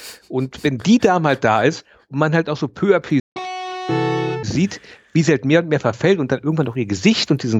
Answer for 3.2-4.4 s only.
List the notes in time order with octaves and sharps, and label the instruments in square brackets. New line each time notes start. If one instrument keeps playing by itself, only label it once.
[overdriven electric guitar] F#4 F#5
[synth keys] C3 [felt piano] E3 [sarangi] A4